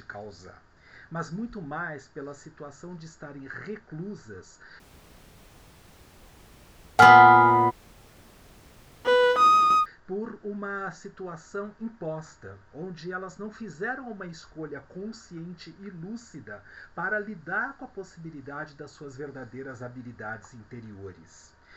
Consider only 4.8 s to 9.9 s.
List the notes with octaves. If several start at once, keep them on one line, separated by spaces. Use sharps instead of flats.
A#2 B3 F#5 G#5 F6
B4
D#6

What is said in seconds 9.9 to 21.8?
por uma situação imposta, onde elas não fizeram uma escolha consciente e lúcida para lidar com a possibilidade das suas verdadeiras habilidades interiores.